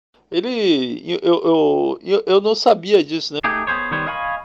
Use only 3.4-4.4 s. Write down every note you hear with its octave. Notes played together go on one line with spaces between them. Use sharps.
A3 D#4 G4 G#4
B3 G#4 C5 C#5
D#3 G3 B3 C5 C#5
D#5 F5 G#5 B5 C#6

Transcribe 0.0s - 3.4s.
Ele, eu, eu, eu, eu não sabia disso, né?